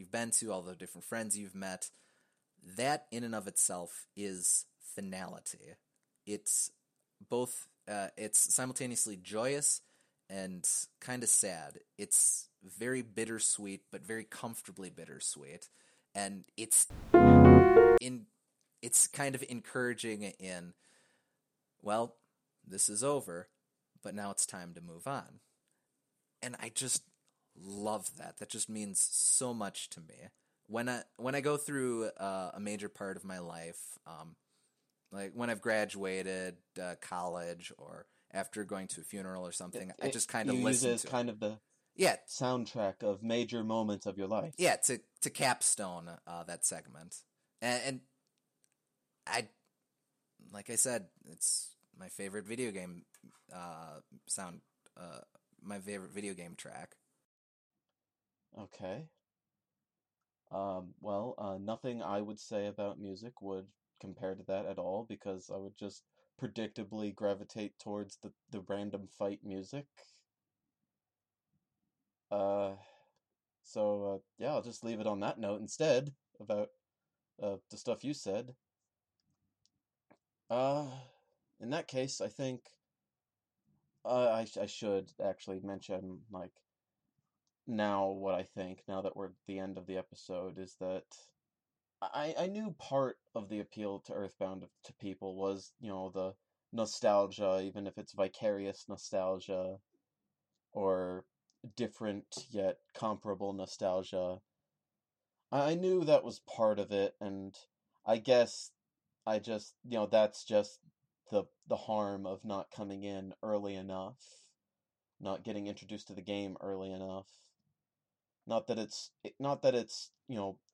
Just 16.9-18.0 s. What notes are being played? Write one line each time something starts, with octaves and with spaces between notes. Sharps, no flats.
F2 C#3 G#3 B3 F4
F#4
A#4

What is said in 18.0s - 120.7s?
in it's kind of encouraging in well, this is over, but now it's time to move on. And I just love that. That just means so much to me. When I when I go through uh, a major part of my life, um, like when I've graduated uh, college or after going to a funeral or something, I just kind of listen it as to kind it. of the Yeah, soundtrack of major moments of your life. yeah, to to capstone uh, that segment, and, and I, like I said, it's my favorite video game uh, sound, uh, my favorite video game track. Okay. Um, well, uh, nothing I would say about music would compare to that at all because I would just predictably gravitate towards the, the random fight music. Uh, so uh, yeah, I'll just leave it on that note instead about uh, the stuff you said. Uh, in that case, I think uh, I, I should actually mention like now what I think, now that we're at the end of the episode, is that I, I knew part of the appeal to Earthbound to people was, you know, the nostalgia, even if it's vicarious nostalgia or different yet comparable nostalgia. I knew that was part of it, and I guess I just you know that's just the the harm of not coming in early enough, not getting introduced to the game early enough. Not that it's not that it's you know